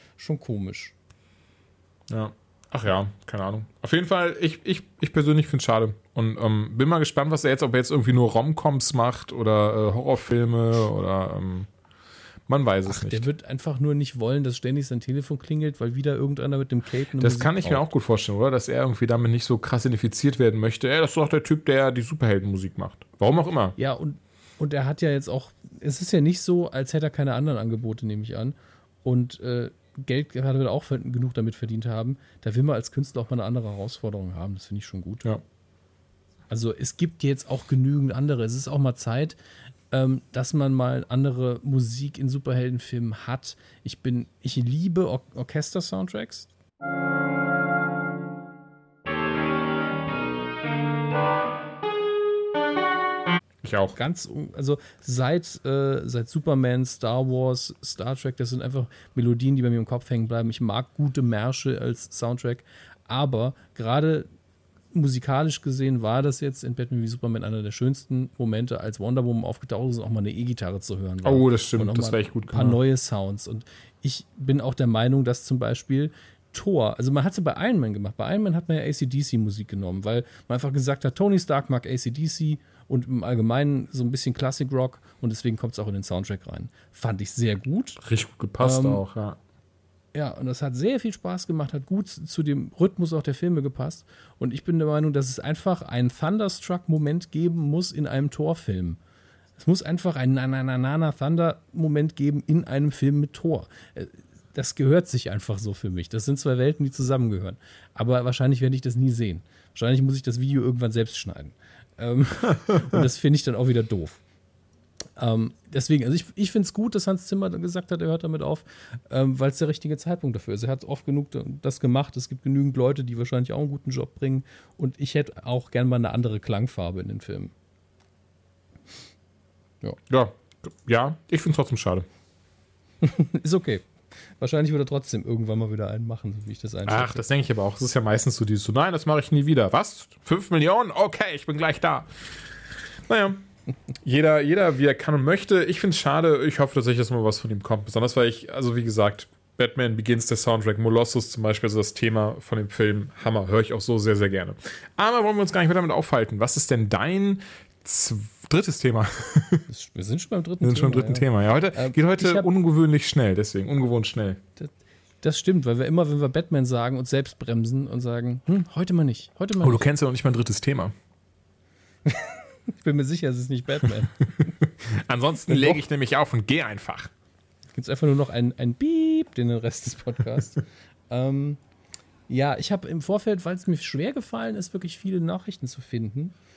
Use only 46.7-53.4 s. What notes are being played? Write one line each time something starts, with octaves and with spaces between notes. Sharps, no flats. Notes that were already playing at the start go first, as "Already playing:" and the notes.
D3 F3 C#4 F5
D#2 C4 G4 A4 C#5
D#3 G3 C#4
B1 D#4
D3 A#3
D#3 C4 D4 B4 A5
G#4
D4
F#4
F3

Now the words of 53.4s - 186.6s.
Ich auch. Ganz, also seit, äh, seit Superman, Star Wars, Star Trek, das sind einfach Melodien, die bei mir im Kopf hängen bleiben. Ich mag gute Märsche als Soundtrack, aber gerade musikalisch gesehen war das jetzt in Batman wie Superman einer der schönsten Momente, als Wonder Woman aufgetaucht ist und auch mal eine E-Gitarre zu hören war. Oh, das stimmt, das wäre echt gut Ein paar neue Sounds. Und ich bin auch der Meinung, dass zum Beispiel Thor, also man hat es bei Iron Man gemacht. Bei Iron Man hat man ja ACDC-Musik genommen, weil man einfach gesagt hat, Tony Stark mag ACDC und im Allgemeinen so ein bisschen Classic Rock und deswegen kommt es auch in den Soundtrack rein. Fand ich sehr gut. Richtig gut gepasst ähm, auch, ja. Ja, und das hat sehr viel Spaß gemacht, hat gut zu dem Rhythmus auch der Filme gepasst. Und ich bin der Meinung, dass es einfach einen Thunderstruck-Moment geben muss in einem Torfilm. Es muss einfach einen Nanana Thunder-Moment geben in einem Film mit Tor. Das gehört sich einfach so für mich. Das sind zwei Welten, die zusammengehören. Aber wahrscheinlich werde ich das nie sehen. Wahrscheinlich muss ich das Video irgendwann selbst schneiden. Ähm, und das finde ich dann auch wieder doof. Ähm, deswegen, also ich, ich finde es gut, dass Hans Zimmer gesagt hat, er hört damit auf, ähm, weil es der richtige Zeitpunkt dafür ist. Er hat oft genug das gemacht. Es gibt genügend Leute, die wahrscheinlich auch einen guten Job bringen. Und ich hätte auch gern mal eine andere Klangfarbe in den Filmen. Ja, ja, ja ich finde es trotzdem schade. ist okay. Wahrscheinlich wird er trotzdem irgendwann mal wieder einen machen, so wie ich das einschätze. Ach, das denke ich aber auch. Es ist ja meistens so dieses so, nein, das mache ich nie wieder. Was? Fünf Millionen? Okay, ich bin gleich da. Naja, jeder, jeder wie er kann und möchte. Ich finde es schade. Ich hoffe tatsächlich, dass mal was von ihm kommt. Besonders weil ich, also wie gesagt, Batman Begins der Soundtrack, Molossus zum Beispiel, also das Thema von dem Film, Hammer, höre ich auch so sehr, sehr gerne. Aber wollen wir uns gar nicht mehr damit aufhalten. Was ist denn dein drittes Thema? Wir sind schon beim dritten Thema. Wir sind schon beim dritten ja. Thema. Ja, heute ähm, geht heute ungewöhnlich schnell, deswegen ungewohnt schnell. Das, das, stimmt, weil wir immer, wenn wir Batman sagen, uns selbst bremsen und sagen, hm, heute mal nicht, heute mal Oh, nicht. du kennst ja noch nicht mein drittes Thema. Ich bin mir sicher, es ist nicht Batman. Ansonsten lege ich nämlich auf und gehe einfach. Gibt es einfach nur noch ein, ein Beep, den Rest des Podcasts. ähm, ja, ich habe im Vorfeld, weil es mir schwer gefallen ist, wirklich viele Nachrichten zu finden